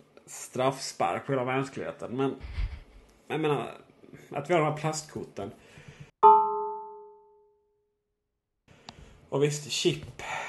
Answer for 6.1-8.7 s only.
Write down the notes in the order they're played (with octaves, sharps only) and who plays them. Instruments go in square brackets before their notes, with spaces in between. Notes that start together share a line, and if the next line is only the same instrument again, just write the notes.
[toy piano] G#4 A5 C6 D#6 E6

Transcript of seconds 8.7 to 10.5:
Och visst, chip.